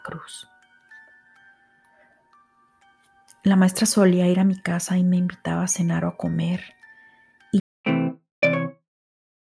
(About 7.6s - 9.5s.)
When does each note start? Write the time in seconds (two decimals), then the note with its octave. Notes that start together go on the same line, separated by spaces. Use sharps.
7.86 E2 C3 E3 A3 C4
8.43 E2 C3 E3 C4 D5
8.53 C#5